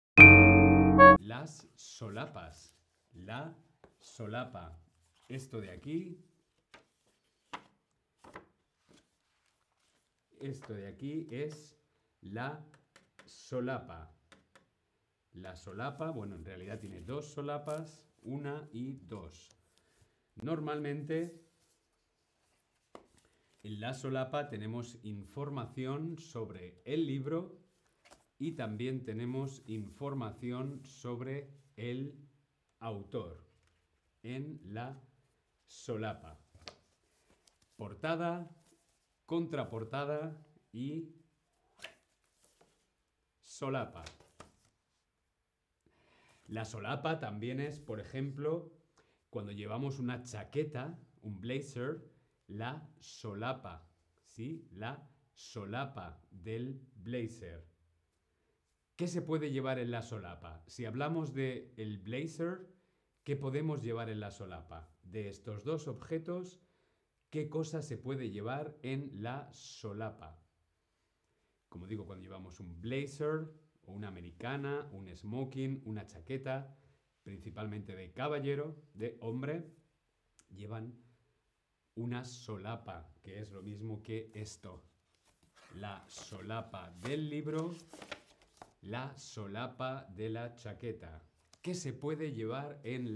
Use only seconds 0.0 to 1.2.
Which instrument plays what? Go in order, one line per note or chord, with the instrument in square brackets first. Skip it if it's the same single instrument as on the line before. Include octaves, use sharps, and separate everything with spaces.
[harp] F#1 D#4 A4 [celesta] D7 D#7
[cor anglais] C#5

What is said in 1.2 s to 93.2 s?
las solapas. La solapa. Esto de aquí. Esto de aquí es la solapa. La solapa, bueno, en realidad tiene dos solapas, una y dos. Normalmente en la solapa tenemos información sobre el libro y también tenemos información sobre el autor en la solapa. Portada, contraportada y solapa. La solapa también es, por ejemplo, cuando llevamos una chaqueta, un blazer, la solapa, ¿sí? La solapa del blazer. ¿Qué se puede llevar en la solapa? Si hablamos de el blazer, ¿qué podemos llevar en la solapa? De estos dos objetos, ¿qué cosa se puede llevar en la solapa? Como digo, cuando llevamos un blazer o una americana, un smoking, una chaqueta, principalmente de caballero, de hombre, llevan una solapa, que es lo mismo que esto. La solapa del libro, la solapa de la chaqueta. ¿Qué se puede llevar en